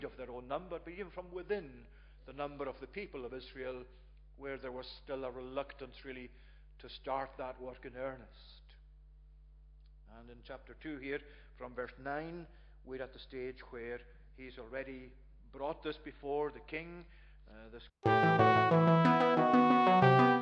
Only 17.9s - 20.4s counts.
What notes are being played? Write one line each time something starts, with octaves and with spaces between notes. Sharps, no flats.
A2 G4
E3
A2 F#4
A2
E3 E4
E3
B3
B3
D#3 F#4
B3
B3
F#3
C3 G4
B3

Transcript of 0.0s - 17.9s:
of their own number, but even from within the number of the people of Israel, where there was still a reluctance really to start that work in earnest. And in chapter 2 here, from verse 9, we're at the stage where he's already brought this before the king. Uh, this